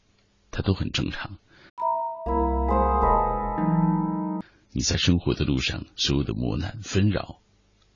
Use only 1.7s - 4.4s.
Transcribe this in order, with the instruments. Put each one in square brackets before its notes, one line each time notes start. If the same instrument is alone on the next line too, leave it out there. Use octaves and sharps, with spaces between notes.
[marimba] E5 A#5 B5
[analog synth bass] C2 [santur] A#3 E4
[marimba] G#3 [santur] G#4 C5 F#5
[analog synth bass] E1 [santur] A4 B4 D#5
[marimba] E3 F#3 G#3 [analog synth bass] D#4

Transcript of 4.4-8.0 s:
你在生活的路上，所有的磨难、纷扰，